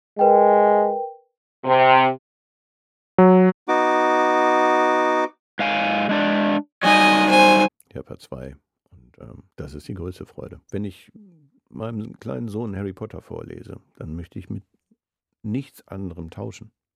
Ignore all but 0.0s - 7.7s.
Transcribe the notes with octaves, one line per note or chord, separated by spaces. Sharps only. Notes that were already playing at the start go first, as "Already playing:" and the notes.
G#3 A#4 B4 G5
C3
F#3
B3 D#4 F#4 D6
G#2 F5 G#5
G#3 D4 D5
F#3 G3 D#4 D#5 G#5
C5 G#5